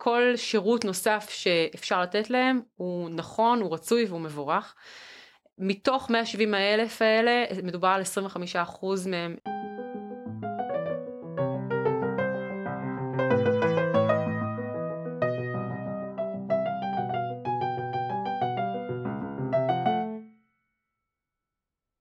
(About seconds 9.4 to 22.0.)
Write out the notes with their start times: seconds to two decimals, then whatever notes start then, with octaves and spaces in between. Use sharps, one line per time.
9.46 G#3 G5
9.62 G#3
9.78 B3
9.94 G#3
10.10 B3
10.26 A2
10.42 G#3 F5
10.58 B3 F#5
10.69 C#5
10.73 E3 D5
10.86 D5
10.90 B3 C#5
11.06 B3
11.22 E3
11.37 C3 C#5
11.54 G3
11.70 C3 A#4
11.85 C3 A4
12.02 C2 A#4
12.18 C2 C5
12.34 G3
12.50 G3
12.66 C2
12.82 C3
12.97 C3
13.13 C3
13.19 C5
13.30 A2 B4
13.45 A2 B4
13.62 E3 B4
13.77 E3 C5
13.94 A2 C#5
14.09 E3 D#5
14.26 A2
14.41 A2
14.57 B3
14.74 E3
14.90 E3
15.05 B3
15.22 B2 D#5
15.38 B2
15.54 C2
15.70 C2
15.86 C2
16.02 G3
16.17 G3 E5
16.34 C2
16.49 C2 E5
16.66 C2 F5
16.82 G3 G5
16.93 G5
16.97 B2 F#5
17.09 F#5
17.13 B2 F5
17.30 B3
17.45 B2 G#5
17.61 B2 G5
17.77 B2 G5
17.93 B2 G5
18.09 G3 G#5
18.25 B3 G5
18.41 B2 F#5
18.57 G3 F5
18.74 B3
18.89 B2
19.05 C#2
19.21 C#2
19.38 C3
19.53 C3 E5
19.69 F3 F#5
19.86 A3 F#5